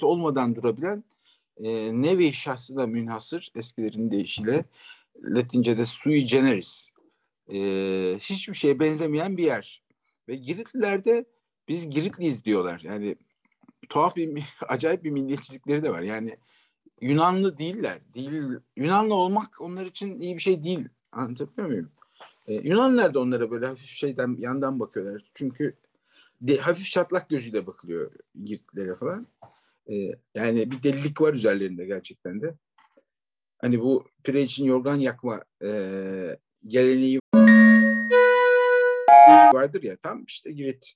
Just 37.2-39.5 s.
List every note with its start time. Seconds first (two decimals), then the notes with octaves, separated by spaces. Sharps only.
37.33 A3 C#5
37.47 A#6
38.11 B4
39.08 F5 G#5
39.26 D#4